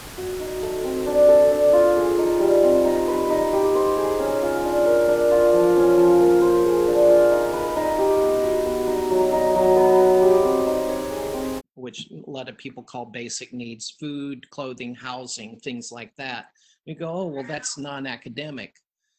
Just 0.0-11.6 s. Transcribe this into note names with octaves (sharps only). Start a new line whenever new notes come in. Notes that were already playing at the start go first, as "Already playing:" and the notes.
F#4
D#4
A3
C4
D4
A4
D4
F4
G#4
D#4
G3
C4
D#4
B4
D#4
G4
C5
G#4
C#4
F4
D4
A#4
D4
F4
F3
C#4
F3
A#3
C5
G#4
D4
F4
D#4
B4
D#4
G4
B3
F#4
B3
D#4
F#3
D#4
F#3
B3
B4
G4
C4
D#4
C#5
G#4
C4